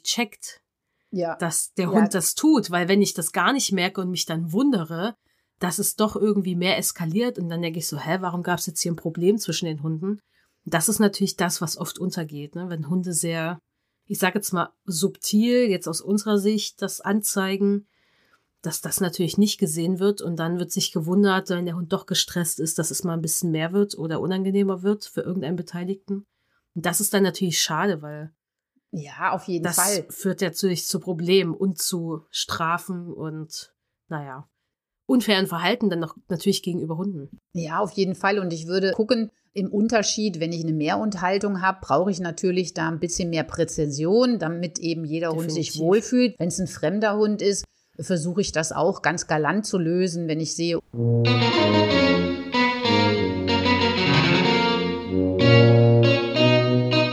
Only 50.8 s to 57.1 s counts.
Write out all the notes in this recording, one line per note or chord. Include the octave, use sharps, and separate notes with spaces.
A#2
B3
A#3
F4
G#2 D#4
D#4
F2 C#4
B3
G#2 A#3
F#2
A#3
B3
A#3
F#3
C#3
F2 D#3
F3
F#3
A#3
F#2
A#2 C#4
C#4
B2 D#4
B2
D#4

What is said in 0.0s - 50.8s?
checkt. Ja. Dass der ja. Hund das tut, weil wenn ich das gar nicht merke und mich dann wundere, dass es doch irgendwie mehr eskaliert und dann denke ich so, hä, warum gab es jetzt hier ein Problem zwischen den Hunden? Das ist natürlich das, was oft untergeht, ne? wenn Hunde sehr, ich sage jetzt mal subtil, jetzt aus unserer Sicht das anzeigen, dass das natürlich nicht gesehen wird und dann wird sich gewundert, wenn der Hund doch gestresst ist, dass es mal ein bisschen mehr wird oder unangenehmer wird für irgendeinen Beteiligten. Und das ist dann natürlich schade, weil ja, auf jeden das Fall. Das führt natürlich zu Problemen und zu Strafen und naja, unfairen Verhalten dann noch natürlich gegenüber Hunden. Ja, auf jeden Fall. Und ich würde gucken, im Unterschied, wenn ich eine Mehrunterhaltung habe, brauche ich natürlich da ein bisschen mehr Präzision, damit eben jeder Definitiv. Hund sich wohlfühlt. Wenn es ein fremder Hund ist, versuche ich das auch ganz galant zu lösen. Wenn ich sehe,